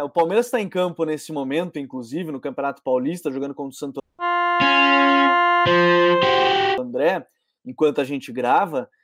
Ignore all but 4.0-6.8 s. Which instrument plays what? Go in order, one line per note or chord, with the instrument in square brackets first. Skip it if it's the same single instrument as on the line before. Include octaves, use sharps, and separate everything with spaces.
[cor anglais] F4
[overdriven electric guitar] C#4
[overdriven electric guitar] F3 [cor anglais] C5
[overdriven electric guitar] F#4 G4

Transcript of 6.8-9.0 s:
André, enquanto a gente grava.